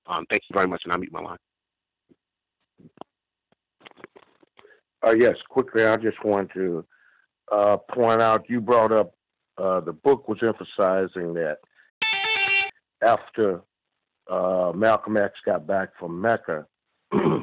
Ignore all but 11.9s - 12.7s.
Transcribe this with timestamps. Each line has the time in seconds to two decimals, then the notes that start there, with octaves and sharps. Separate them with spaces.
12.03 A4
12.13 G4
12.25 A4
12.37 G4
12.48 G4